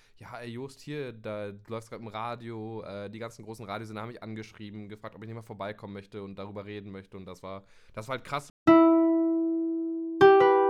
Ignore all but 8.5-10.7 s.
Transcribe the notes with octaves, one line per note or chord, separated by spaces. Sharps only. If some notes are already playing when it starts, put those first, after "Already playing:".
E4
G4
B4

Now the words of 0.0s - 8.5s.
Ja, ey, Just hier, da läuft gerade im Radio, äh, die ganzen großen Radiosender haben mich angeschrieben, gefragt, ob ich nicht mal vorbeikommen möchte und darüber reden möchte. Und das war, das war halt krass.